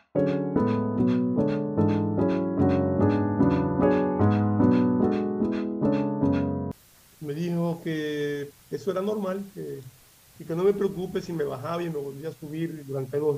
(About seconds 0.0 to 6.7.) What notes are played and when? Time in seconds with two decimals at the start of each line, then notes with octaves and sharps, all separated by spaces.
0.15 D3 F#3 C#4 G#4 C#5
0.55 A2 G#3 B3 E4 A4
0.96 B2 F#3 B3
1.36 D3 G#3 D4 A4 C#5
1.77 G#2 E3 G#3 D4 A4
2.17 F#3 C#4 E4 G#4 C#5
2.57 F#2 C#3 G#3 D4 F#4
2.98 G#2 G#3 B3 D4 G#4
3.39 E2 C#3 F#3 B3 D4
3.78 F#3 B3 D4 G#4 C#5
4.19 G#2 G#3 B3
4.59 B2 F#3 B3 D4
5.00 G#3 D4 F#4 A4
5.40 G#3 B3 E4
5.81 C#3 G#3 D4 A4 C#5
6.21 F#2 C#3 G#3 B3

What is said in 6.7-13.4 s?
me dijo que eso era normal que, y que no me preocupe si me bajaba y me volvía a subir durante dos